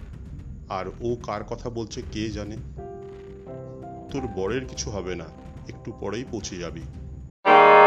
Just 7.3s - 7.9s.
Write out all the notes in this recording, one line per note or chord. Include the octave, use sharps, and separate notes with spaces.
G#2 D#3 G3 A#3 D#4 G5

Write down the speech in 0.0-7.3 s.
আর ও কার কথা বলছে কে জানে? তোর বরের কিছু হবে না, একটু পরেই পৌঁছে যাবি।